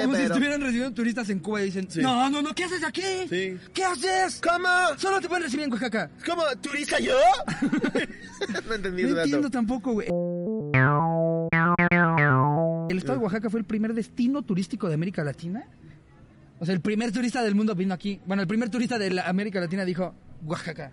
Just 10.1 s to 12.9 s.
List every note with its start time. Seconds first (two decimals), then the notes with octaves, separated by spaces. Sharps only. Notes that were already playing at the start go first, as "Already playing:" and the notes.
Already playing: F3
10.47 A3
10.60 D3
10.74 C3
10.87 D3
10.99 E3
11.53 E3
11.65 F3
11.79 F3
11.91 F3
12.04 E3
12.18 D3
12.30 C3
12.43 D3
12.57 E3